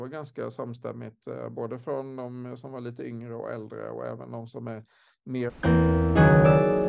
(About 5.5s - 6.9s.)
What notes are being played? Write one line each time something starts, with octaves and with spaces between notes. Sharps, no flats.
E2 A#3 C4 G6
C#2 D#3 F#3 G#4 F#6
D5 E6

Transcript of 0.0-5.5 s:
var ganska samstämmigt, eh, både från de som var lite yngre och äldre och även de som är mer